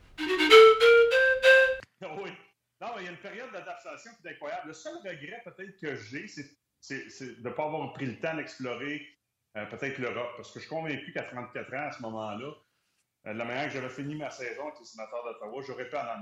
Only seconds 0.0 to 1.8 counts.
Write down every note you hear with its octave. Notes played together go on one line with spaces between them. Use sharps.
D#4
F#4
D#4
A4
A#4
C5
C5